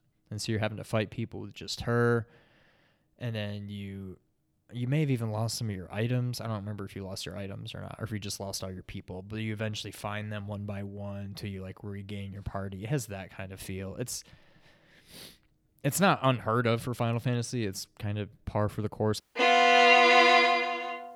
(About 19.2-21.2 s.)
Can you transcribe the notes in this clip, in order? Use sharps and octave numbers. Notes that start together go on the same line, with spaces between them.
B3 F4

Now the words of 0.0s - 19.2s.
And so you're having to fight people with just her. And then you you may have even lost some of your items. I don't remember if you lost your items or not, or if you just lost all your people, but you eventually find them one by one till you like regain your party. It has that kind of feel. It's it's not unheard of for Final Fantasy. It's kind of par for the course.